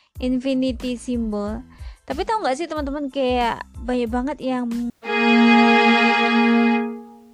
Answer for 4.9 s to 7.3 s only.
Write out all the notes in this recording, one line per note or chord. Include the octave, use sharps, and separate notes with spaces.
A#3 G#4